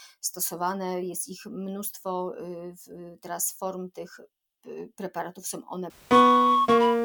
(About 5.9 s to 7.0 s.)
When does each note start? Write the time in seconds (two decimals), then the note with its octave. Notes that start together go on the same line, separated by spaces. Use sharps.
6.11 B3 C#6
6.68 A#3 C#6
6.80 B5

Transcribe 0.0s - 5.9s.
stosowane, jest ich mnóstwo teraz form tych preparatów są one